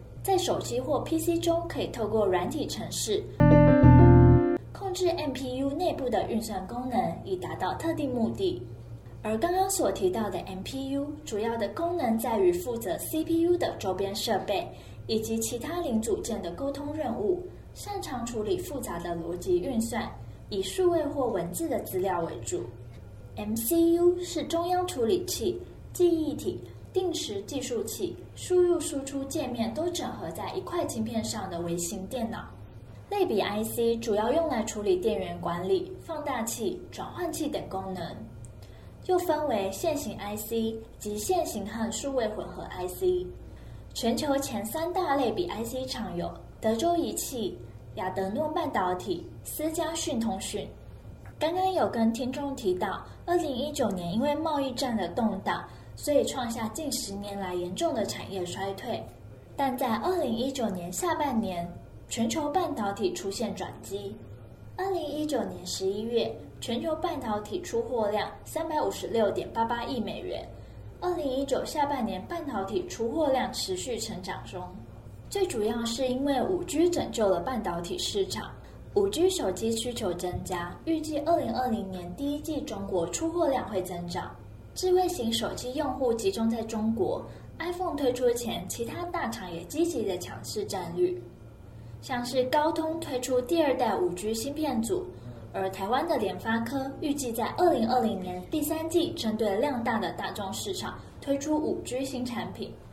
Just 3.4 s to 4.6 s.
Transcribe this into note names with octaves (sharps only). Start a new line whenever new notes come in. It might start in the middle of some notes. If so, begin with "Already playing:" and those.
Already playing: E1 E2 B2 D4
D4
C4
E1 E2 B2 D4
F4